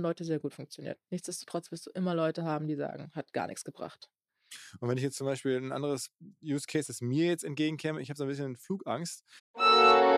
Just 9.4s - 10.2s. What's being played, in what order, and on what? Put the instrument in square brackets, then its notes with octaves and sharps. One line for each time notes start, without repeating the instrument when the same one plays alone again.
[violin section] A#3 C#4 F#4 A4 E6